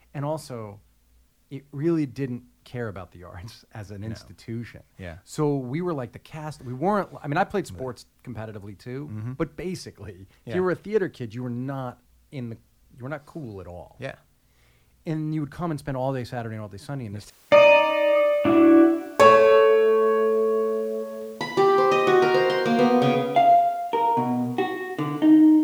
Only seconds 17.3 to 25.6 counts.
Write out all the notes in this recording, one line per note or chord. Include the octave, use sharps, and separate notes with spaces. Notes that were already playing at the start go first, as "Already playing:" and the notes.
D#4 D5 D#5
D4 E4 F#4
A3 C#5
B5
G4
C5
D#5
F#4
A#4
C5
C6
A#3
B3
C#3
F5
A#4
B2
F#4
D3
D#4